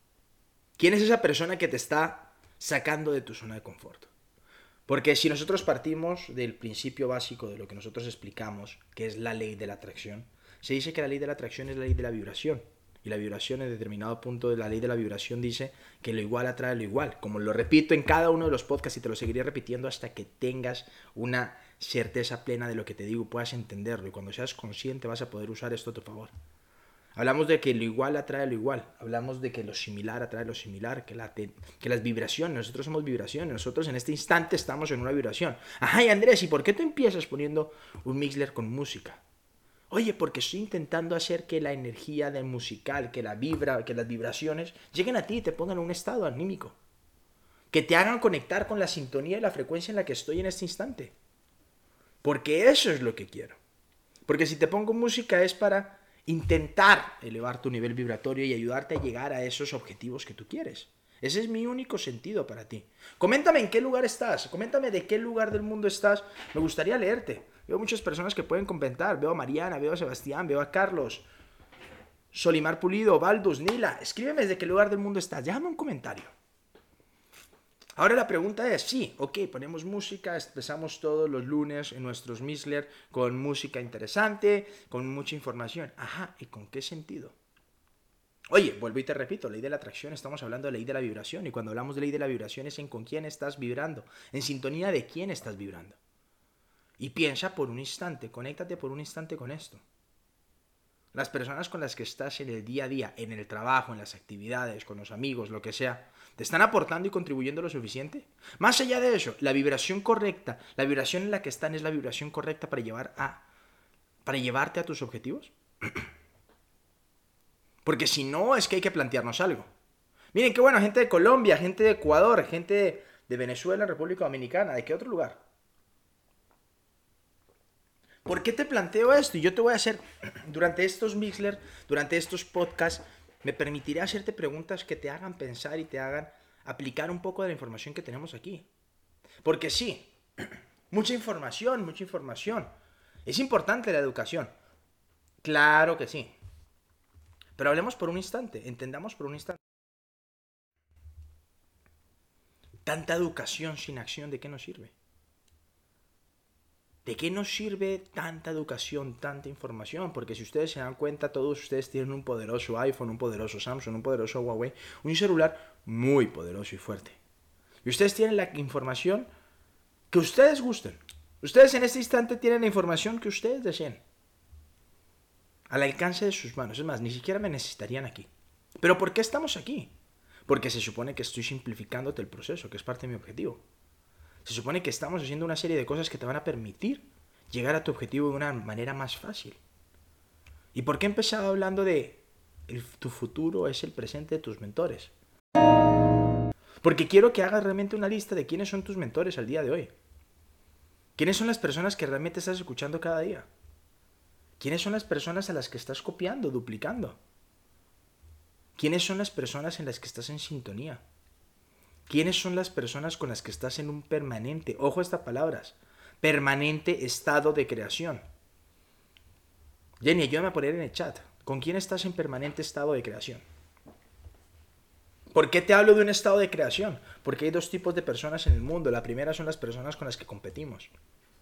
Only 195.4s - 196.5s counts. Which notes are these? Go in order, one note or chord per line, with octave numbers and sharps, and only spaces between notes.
B1 E2 A#2 D#4 D5 D#5 F5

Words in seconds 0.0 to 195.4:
¿Quién es esa persona que te está sacando de tu zona de confort? Porque si nosotros partimos del principio básico de lo que nosotros explicamos, que es la ley de la atracción, se dice que la ley de la atracción es la ley de la vibración. Y la vibración en determinado punto de la ley de la vibración dice que lo igual atrae lo igual. Como lo repito en cada uno de los podcasts y te lo seguiré repitiendo hasta que tengas una certeza plena de lo que te digo, puedas entenderlo. Y cuando seas consciente vas a poder usar esto a tu favor. Hablamos de que lo igual atrae lo igual. Hablamos de que lo similar atrae lo similar, que, la que las vibraciones, nosotros somos vibraciones, nosotros en este instante estamos en una vibración. Ay, Andrés, ¿y por qué tú empiezas poniendo un mixler con música? Oye, porque estoy intentando hacer que la energía del musical, que la vibra, que las vibraciones lleguen a ti y te pongan en un estado anímico. Que te hagan conectar con la sintonía y la frecuencia en la que estoy en este instante. Porque eso es lo que quiero. Porque si te pongo música es para intentar elevar tu nivel vibratorio y ayudarte a llegar a esos objetivos que tú quieres. Ese es mi único sentido para ti. Coméntame en qué lugar estás, coméntame de qué lugar del mundo estás. Me gustaría leerte. Veo muchas personas que pueden comentar. Veo a Mariana, veo a Sebastián, veo a Carlos, Solimar Pulido, Baldus, Nila. Escríbeme desde qué lugar del mundo estás. Déjame un comentario. Ahora la pregunta es, sí, ok, ponemos música, empezamos todos los lunes en nuestros Misler con música interesante, con mucha información. Ajá, ¿y con qué sentido? Oye, vuelvo y te repito, ley de la atracción, estamos hablando de ley de la vibración y cuando hablamos de ley de la vibración es en con quién estás vibrando, en sintonía de quién estás vibrando. Y piensa por un instante, conéctate por un instante con esto. Las personas con las que estás en el día a día, en el trabajo, en las actividades, con los amigos, lo que sea, ¿te están aportando y contribuyendo lo suficiente? Más allá de eso, la vibración correcta, la vibración en la que están es la vibración correcta para llevar a para llevarte a tus objetivos. Porque si no, es que hay que plantearnos algo. Miren qué bueno, gente de Colombia, gente de Ecuador, gente de Venezuela, República Dominicana, ¿de qué otro lugar? ¿Por qué te planteo esto? Y yo te voy a hacer, durante estos Mixler, durante estos podcasts, me permitiré hacerte preguntas que te hagan pensar y te hagan aplicar un poco de la información que tenemos aquí. Porque sí, mucha información, mucha información. Es importante la educación. Claro que sí. Pero hablemos por un instante, entendamos por un instante. Tanta educación sin acción, ¿de qué nos sirve? ¿De qué nos sirve tanta educación, tanta información? Porque si ustedes se dan cuenta, todos ustedes tienen un poderoso iPhone, un poderoso Samsung, un poderoso Huawei, un celular muy poderoso y fuerte. Y ustedes tienen la información que ustedes gusten. Ustedes en este instante tienen la información que ustedes deseen. Al alcance de sus manos. Es más, ni siquiera me necesitarían aquí. Pero ¿por qué estamos aquí? Porque se supone que estoy simplificándote el proceso, que es parte de mi objetivo. Se supone que estamos haciendo una serie de cosas que te van a permitir llegar a tu objetivo de una manera más fácil. ¿Y por qué he empezado hablando de tu futuro es el presente de tus mentores?